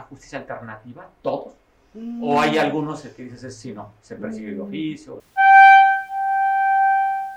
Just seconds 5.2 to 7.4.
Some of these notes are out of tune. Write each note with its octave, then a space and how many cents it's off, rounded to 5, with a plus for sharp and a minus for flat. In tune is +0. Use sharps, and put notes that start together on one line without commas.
G5 -10
G5 -10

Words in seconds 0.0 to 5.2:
justicia alternativa? ¿Todos? Mm, ¿O hay algunos que dices, es sí, no, se persigue el Mm. oficio,